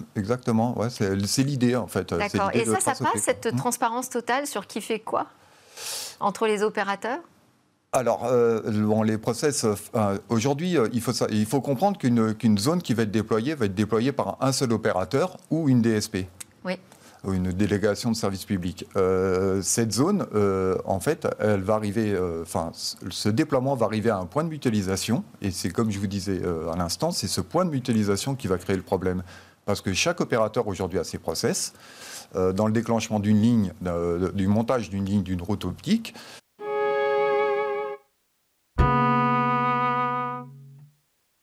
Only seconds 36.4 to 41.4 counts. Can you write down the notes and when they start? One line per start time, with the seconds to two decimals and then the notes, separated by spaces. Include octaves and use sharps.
36.64 G#4 C#5
38.79 C#3 A#3 B3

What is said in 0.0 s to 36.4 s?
Exactement, ouais, c'est l'idée en fait. D'accord, et ça, ça passe, cette mmh. transparence totale sur qui fait quoi entre les opérateurs? Alors, euh, les process, euh, aujourd'hui, euh, il, faut il faut comprendre qu'une zone qui va être déployée va être déployée par un seul opérateur ou une DSP. Oui. Une délégation de service public. cette zone, en fait, elle va arriver, enfin, ce déploiement va arriver à un point de mutualisation, et c'est comme je vous disais à l'instant, c'est ce point de mutualisation qui va créer le problème. Parce que chaque opérateur aujourd'hui a ses process. Euh, dans le déclenchement d'une ligne, euh, du montage d'une ligne d'une route optique,